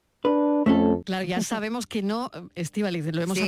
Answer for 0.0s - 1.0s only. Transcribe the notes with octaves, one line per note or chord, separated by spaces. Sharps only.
D4 B4
F2 A3 C#4 A4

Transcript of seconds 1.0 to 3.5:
Claro, ya sabemos que no, Estivaliz, lo hemos Sí.